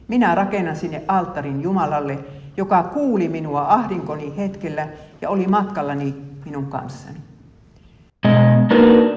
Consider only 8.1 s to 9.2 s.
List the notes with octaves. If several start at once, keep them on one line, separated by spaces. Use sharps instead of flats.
B2 G#3 D#5
A#3 D4 D#4 F#4 A#4 B4